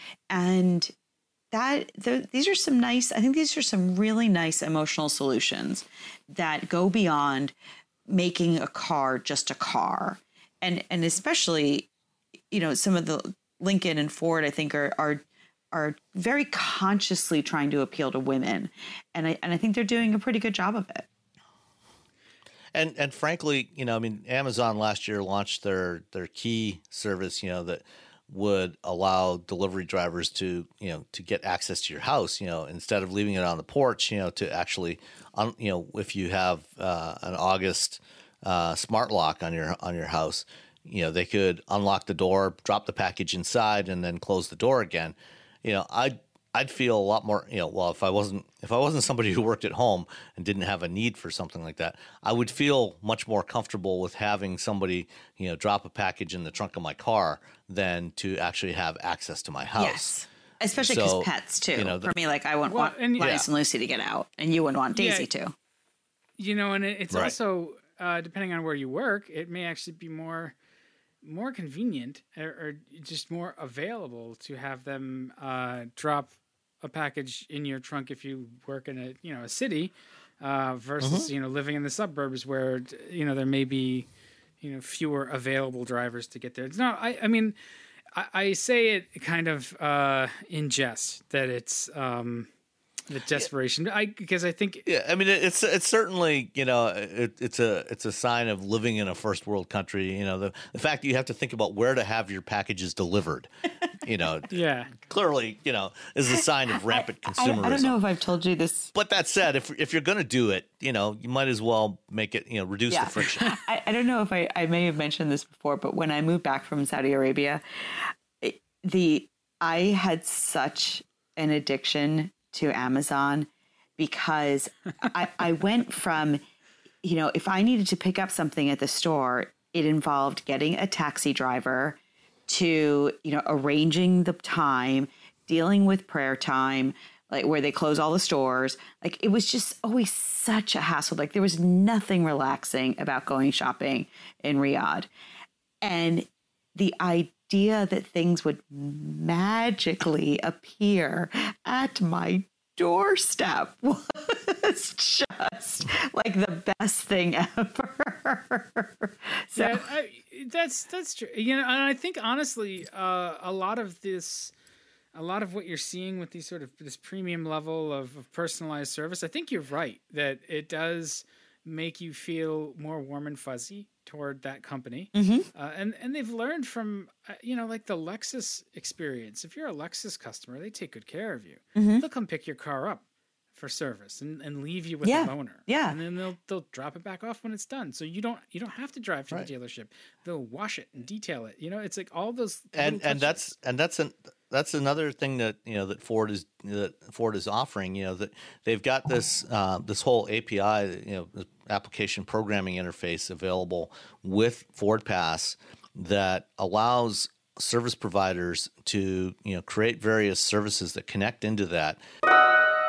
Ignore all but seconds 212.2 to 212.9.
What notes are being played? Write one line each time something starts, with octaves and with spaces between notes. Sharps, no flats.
D#5 F#5 E6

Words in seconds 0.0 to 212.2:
and that the, these are some nice i think these are some really nice emotional solutions that go beyond making a car just a car. And and especially, you know, some of the Lincoln and Ford, I think, are are are very consciously trying to appeal to women. And I and I think they're doing a pretty good job of it. And and frankly, you know, I mean, Amazon last year launched their their key service, you know, that would allow delivery drivers to you know to get access to your house you know instead of leaving it on the porch you know to actually un, you know if you have uh, an august uh, smart lock on your on your house you know they could unlock the door drop the package inside and then close the door again. You know i I'd feel a lot more, you know, well, if I wasn't if I wasn't somebody who worked at home and didn't have a need for something like that, I would feel much more comfortable with having somebody, you know, drop a package in the trunk of my car than to actually have access to my house. Yes. Especially because So, pets too. you know, the- For me, like I wouldn't Well, want and- Linus and Lucy to get out, and you wouldn't want Daisy Yeah. to. you know and it, it's Right. also uh, depending on where you work it may actually be more more convenient or, or just more available to have them uh, drop a package in your trunk if you work in a you know a city uh, versus you know living in the suburbs where you know there may be you know fewer available drivers to get there. It's not. I, I mean, I, I say it kind of uh, in jest that it's um, the desperation. I because I think Yeah, I mean, it's it's certainly you know it, it's a it's a sign of living in a first world country. You know, the the fact that you have to think about where to have your packages delivered. You know, yeah. clearly, you know, is a sign of rampant I, consumerism. I don't know if I've told you this. But that said, if if you're going to do it, you know, you might as well make it, you know, reduce the friction. I, I don't know if I, I may have mentioned this before, but when I moved back from Saudi Arabia, it- the I had such an addiction to Amazon because I, I went from, you know, if I needed to pick up something at the store, it involved getting a taxi driver to, you know, arranging the time, dealing with prayer time, like where they close all the stores. Like it was just always such a hassle. Like there was nothing relaxing about going shopping in Riyadh. And the idea that things would magically appear at my doorstep was just like the best thing ever. so Yeah, I, that's that's true. You know, and I think honestly, uh, a lot of this, a lot of what you're seeing with these sort of this premium level of, of personalized service, I think you're right that it does make you feel more warm and fuzzy toward that company. Uh, and and they've learned from uh, you know like the Lexus experience. If you're a Lexus customer, they take good care of you. They'll come pick your car up for service and, and leave you with Yeah, a loaner. yeah. And then they'll they'll drop it back off when it's done. So you don't you don't have to drive to Right. the dealership. They'll wash it and detail it. You know, it's like all those and and touches. that's and that's an that's another thing that you know that Ford is that Ford is offering. You know that they've got this uh, this whole API, you know, application programming interface available with Ford Pass that allows service providers to you know create various services that connect into that